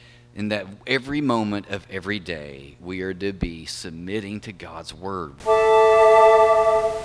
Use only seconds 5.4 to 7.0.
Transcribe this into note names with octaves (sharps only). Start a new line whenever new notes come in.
A4 E5 A5 D6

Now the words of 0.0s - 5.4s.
In that every moment of every day, we are to be submitting to God's Word.